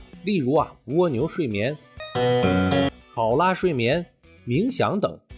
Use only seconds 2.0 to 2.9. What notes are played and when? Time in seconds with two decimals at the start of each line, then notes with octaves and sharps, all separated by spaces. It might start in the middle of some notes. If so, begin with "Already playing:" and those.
Already playing: D#5
2.15 B2
2.43 F#2
2.72 C#3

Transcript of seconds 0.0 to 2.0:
例如啊蜗牛睡眠、